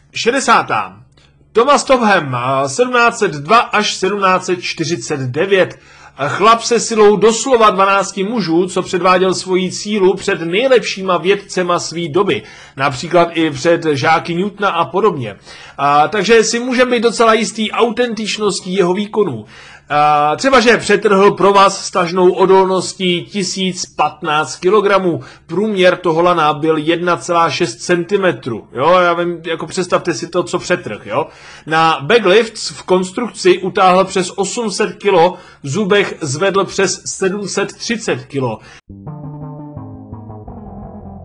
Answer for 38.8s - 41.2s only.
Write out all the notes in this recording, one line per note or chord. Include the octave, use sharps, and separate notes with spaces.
G2
D3 F3
D3 C4
D4
D3 C4
D3 D4
G#2 C4
G#2
G#2 A#3
G#2
F1 A#3
G#3
F1 G3
F1 G#3
G#3
F1
G3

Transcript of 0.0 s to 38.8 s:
60. Thomas Topham, 1702 až 1749. Chlap se silou doslova 12 mužů, co předváděl svoji sílu před nejlepšíma vědcema své doby, například i před žáky Newtona a podobně. A, takže si můžeme být docela jistý autentičností jeho výkonů. Třeba, že přetrhl pro vás stažnou odolností 1015 kg. Průměr toho lana byl 1,6 cm. Jo, já vím, jako představte si to, co přetrh, jo. Na backlifts v konstrukci utáhl přes 800 kg, v zubech zvedl přes 730 kg.